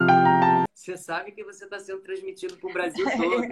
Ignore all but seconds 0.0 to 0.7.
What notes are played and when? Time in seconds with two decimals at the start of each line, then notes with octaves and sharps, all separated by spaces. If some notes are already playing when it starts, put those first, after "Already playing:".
Already playing: C3 F3 F6
0.08 G5
0.25 A#5
0.42 A5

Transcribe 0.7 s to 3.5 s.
Você sabe que você está sendo transmitido para o Brasil todo.